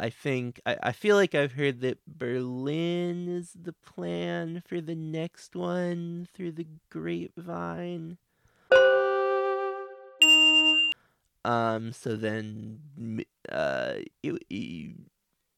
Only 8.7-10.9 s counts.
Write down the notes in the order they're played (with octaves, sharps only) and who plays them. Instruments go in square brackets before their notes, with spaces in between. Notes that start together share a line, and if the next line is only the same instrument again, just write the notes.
[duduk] G4 [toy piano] C5 C6
[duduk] D#4 [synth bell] F7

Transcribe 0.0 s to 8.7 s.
I think I, I feel like I've heard that Berlin is the plan for the next one through the grapevine.